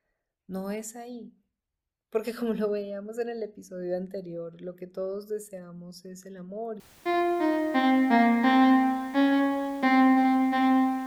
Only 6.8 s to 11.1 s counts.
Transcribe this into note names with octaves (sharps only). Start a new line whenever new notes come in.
F4
D#4
C4
A#3
C4
C#4
C4
C4
C4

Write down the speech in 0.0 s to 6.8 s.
No es ahí. Porque como lo veíamos en el episodio anterior, lo que todos deseamos es el amor